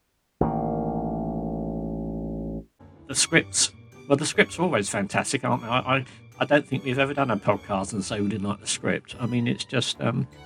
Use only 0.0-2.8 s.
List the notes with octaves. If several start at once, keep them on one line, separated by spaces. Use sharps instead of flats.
A1 D#3 A#3